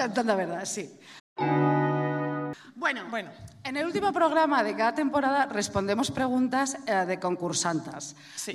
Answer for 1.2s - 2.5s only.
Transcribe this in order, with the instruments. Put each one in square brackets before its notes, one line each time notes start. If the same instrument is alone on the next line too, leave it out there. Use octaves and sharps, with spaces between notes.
[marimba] D3 D#4 F#4 [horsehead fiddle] B3 D#5 [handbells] D4 G#5 A5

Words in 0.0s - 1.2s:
Tanta verdad, sí.